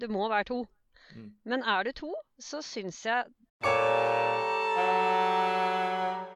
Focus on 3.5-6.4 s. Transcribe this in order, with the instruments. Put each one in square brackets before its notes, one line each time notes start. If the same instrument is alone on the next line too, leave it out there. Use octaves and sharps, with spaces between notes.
[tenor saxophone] A#2 [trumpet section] G3 G4 A#5 [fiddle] A4 [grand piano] C#5 D6 C#7
[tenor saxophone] F#3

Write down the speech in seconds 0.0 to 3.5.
Du må være to. Mm. Men er du to, så syns jeg